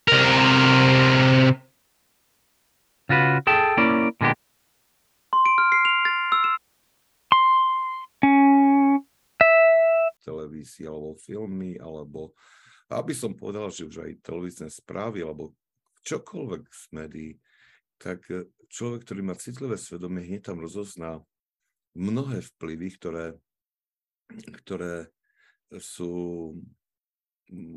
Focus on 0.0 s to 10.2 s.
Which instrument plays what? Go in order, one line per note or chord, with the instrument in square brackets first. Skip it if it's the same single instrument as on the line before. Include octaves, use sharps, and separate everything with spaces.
[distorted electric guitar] C3 A#4
[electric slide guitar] C#3 F4 F#4 B4
G#4 A4 G5 A5
A#3 C#4 E4 D5
A#2 D3 G#3 B3 G4
[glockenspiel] C6
D7
F6
C7
F7
A6
E6
E7
[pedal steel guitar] C6
C#4
E5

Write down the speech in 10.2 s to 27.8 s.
televízii, alebo filmy, alebo aby som povedal, že už aj televízne správy, alebo čokoľvek z médií, tak človek, ktorý má citlivé svedomie, hneď tam rozozná mnohé vplyvy, ktoré, ktoré sú